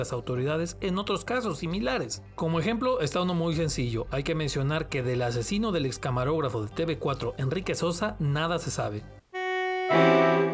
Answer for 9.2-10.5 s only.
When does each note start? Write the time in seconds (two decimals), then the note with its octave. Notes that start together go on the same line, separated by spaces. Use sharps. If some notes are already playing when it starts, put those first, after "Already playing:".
9.34 F#4
9.89 C3 E3 C4 C#4 E4 G4 E5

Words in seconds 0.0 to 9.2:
las autoridades en otros casos similares. Como ejemplo está uno muy sencillo, hay que mencionar que del asesino del ex camarógrafo de TV4 Enrique Sosa nada se sabe.